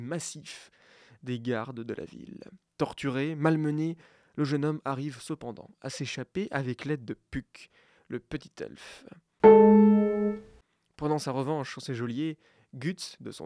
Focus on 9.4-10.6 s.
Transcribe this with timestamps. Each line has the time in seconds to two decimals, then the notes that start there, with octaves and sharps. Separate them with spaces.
9.44 G#3 A4